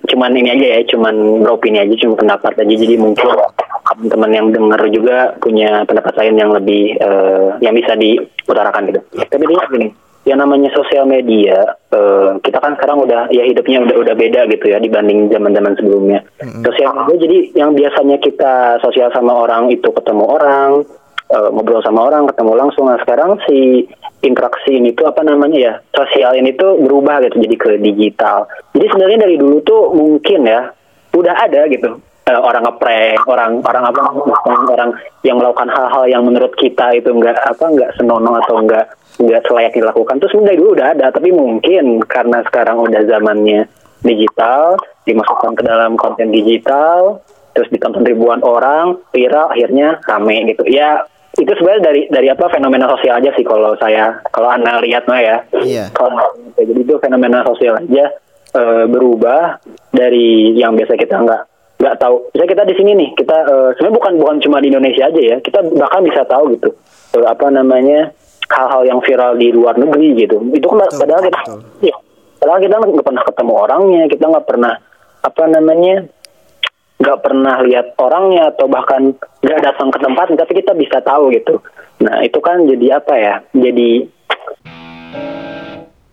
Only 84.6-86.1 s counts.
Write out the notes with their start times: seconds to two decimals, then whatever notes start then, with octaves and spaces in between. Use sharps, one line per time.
84.66 E2
85.13 G#2 D3 E3 G3 C#4 D#4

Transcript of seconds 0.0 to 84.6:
cuman ini aja ya, cuman beropini aja, cuma pendapat aja. Jadi mungkin teman-teman yang dengar juga punya pendapat lain yang lebih eh, yang bisa diutarakan gitu. Tapi dia gini, yang namanya sosial media, eh, kita kan sekarang udah ya hidupnya udah udah beda gitu ya dibanding zaman-zaman sebelumnya. Sosial media jadi yang biasanya kita sosial sama orang itu ketemu orang, eh, ngobrol sama orang, ketemu langsung. Nah sekarang si interaksi ini tuh apa namanya ya sosial ini tuh berubah gitu jadi ke digital. Jadi sebenarnya dari dulu tuh mungkin ya udah ada gitu eh, orang ngeprank, orang orang apa orang, orang yang melakukan hal-hal yang menurut kita itu enggak apa enggak senonoh atau enggak enggak selayak dilakukan. Terus sebenarnya dulu udah ada, tapi mungkin karena sekarang udah zamannya digital dimasukkan ke dalam konten digital terus ditonton ribuan orang viral akhirnya rame gitu ya itu sebenarnya dari dari apa fenomena sosial aja sih kalau saya kalau anda lihat mah ya Iya. kalau jadi itu fenomena sosial aja eh, berubah dari yang biasa kita nggak nggak tahu misalnya kita di sini nih kita eh, sebenarnya bukan bukan cuma di Indonesia aja ya kita bahkan bisa tahu gitu eh, apa namanya hal-hal yang viral di luar negeri gitu itu kan padahal kita betul. ya, padahal kita nggak pernah ketemu orangnya kita nggak pernah apa namanya nggak pernah lihat orangnya atau bahkan nggak datang ke tempat tapi kita bisa tahu gitu. Nah itu kan jadi apa ya? Jadi